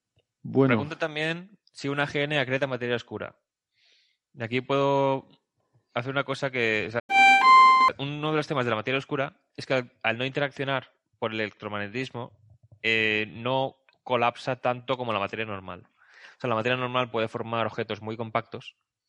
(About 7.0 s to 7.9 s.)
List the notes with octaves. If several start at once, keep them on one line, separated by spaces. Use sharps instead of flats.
G5
C6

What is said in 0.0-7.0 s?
Bueno, Pregunta también si una GN acreta materia oscura. Aquí puedo hacer una cosa que.